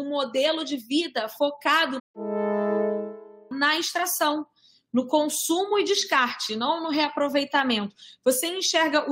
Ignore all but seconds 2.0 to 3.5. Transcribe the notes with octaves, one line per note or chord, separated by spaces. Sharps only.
G#3 E4 A4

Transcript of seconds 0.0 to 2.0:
um modelo de vida focado